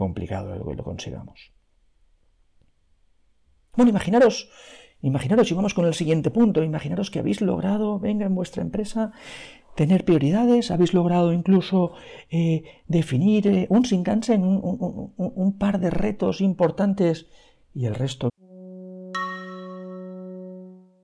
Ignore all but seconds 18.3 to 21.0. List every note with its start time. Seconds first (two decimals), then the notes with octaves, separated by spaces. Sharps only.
18.40 F#3
19.15 C#6 E6 A#6